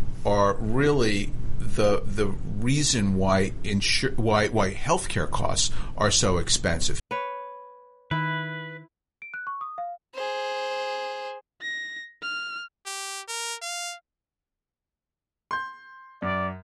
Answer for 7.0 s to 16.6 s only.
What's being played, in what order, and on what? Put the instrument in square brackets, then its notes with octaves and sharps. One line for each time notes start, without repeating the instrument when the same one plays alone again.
[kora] B4 C#5
[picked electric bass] D#3 [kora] E4 [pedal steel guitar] B4
[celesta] D7
F#6
C#6
D#6
F5
[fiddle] G#4 C5
[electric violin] A#6
F6
[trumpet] G4
A#4
F5
[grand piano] C6 G6
[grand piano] F#2 [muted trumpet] D5